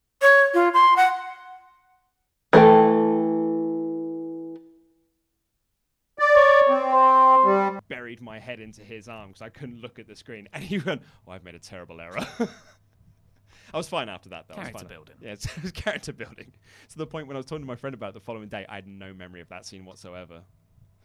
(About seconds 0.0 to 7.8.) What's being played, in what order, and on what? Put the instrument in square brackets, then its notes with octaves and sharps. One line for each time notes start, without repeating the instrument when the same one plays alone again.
[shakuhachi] C#5
F4
C6
F#5
[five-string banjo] E3 A3 A4 G5
[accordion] D5
[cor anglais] C#5
[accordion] C4
[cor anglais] C5
[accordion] G3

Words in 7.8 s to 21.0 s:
buried my head into his arm because I couldn't look at the screen. And he went, Oh, I've made a terrible error. I was fine after that, though. I was Character fine. building. Yeah, it's, it was character building. To the point when I was talking to my friend about it the following day, I had no memory of that scene whatsoever.